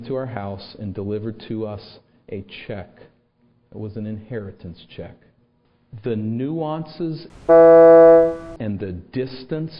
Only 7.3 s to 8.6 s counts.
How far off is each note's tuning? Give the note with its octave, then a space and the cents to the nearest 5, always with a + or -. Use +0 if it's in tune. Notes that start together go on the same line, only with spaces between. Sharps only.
E3 +5